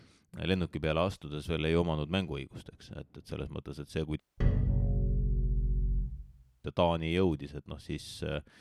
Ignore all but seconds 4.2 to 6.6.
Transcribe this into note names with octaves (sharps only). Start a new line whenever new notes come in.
F#1 B1